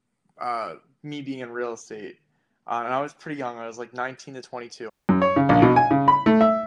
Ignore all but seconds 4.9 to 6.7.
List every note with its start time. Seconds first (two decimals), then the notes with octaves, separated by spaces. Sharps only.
5.09 F#2
5.22 C#5
5.36 C#3
5.49 A#1
5.62 B2
5.76 G#5
5.91 C#3
6.08 B5
6.26 A3
6.41 E5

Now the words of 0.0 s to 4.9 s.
uh, me being in real estate, uh, and I was pretty young. I was like 19 to 22.